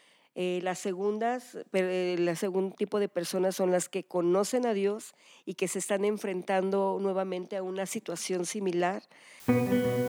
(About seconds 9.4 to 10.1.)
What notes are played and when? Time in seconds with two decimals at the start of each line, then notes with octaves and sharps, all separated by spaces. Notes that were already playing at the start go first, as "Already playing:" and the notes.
9.48 B2 B3
9.67 G3
9.72 B3
9.85 B2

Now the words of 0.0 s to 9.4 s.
eh, las segundas, el segundo tipo de personas son las que conocen a Dios y que se están enfrentando nuevamente a una situación similar,